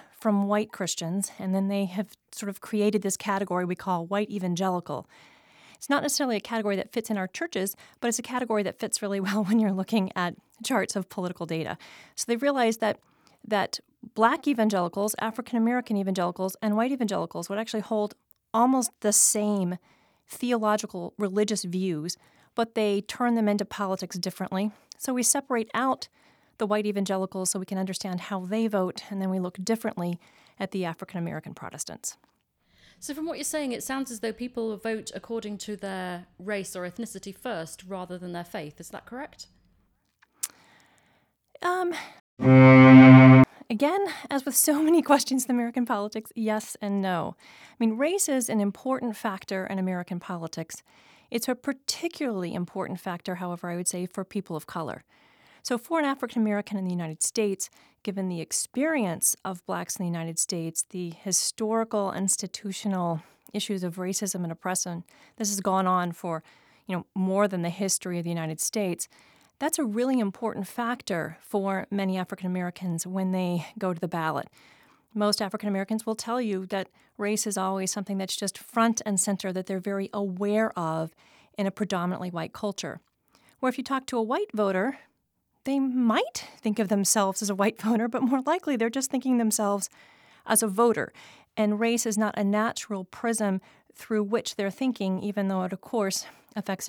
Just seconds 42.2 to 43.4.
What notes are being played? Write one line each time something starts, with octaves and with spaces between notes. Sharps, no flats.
C3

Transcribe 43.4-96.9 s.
Again, as with so many questions in American politics, yes and no. I mean, race is an important factor in American politics. It's a particularly important factor, however, I would say, for people of color. So, for an African American in the United States, given the experience of blacks in the United States, the historical, institutional issues of racism and oppression, this has gone on for, you know, more than the history of the United States. That's a really important factor for many African Americans when they go to the ballot. Most African Americans will tell you that race is always something that's just front and center, that they're very aware of in a predominantly white culture. Where if you talk to a white voter, they might think of themselves as a white voter, but more likely they're just thinking themselves as a voter. And race is not a natural prism through which they're thinking, even though it, of course, affects